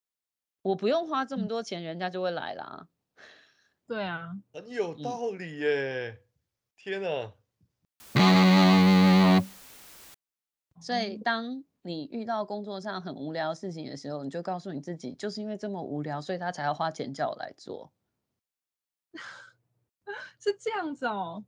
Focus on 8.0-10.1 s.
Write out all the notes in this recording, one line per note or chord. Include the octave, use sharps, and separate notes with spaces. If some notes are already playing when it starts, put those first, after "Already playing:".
C#2 F#2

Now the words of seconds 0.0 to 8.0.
我不用花这么多钱，人家就会来啦。对啊，很有道理耶！嗯、天啊！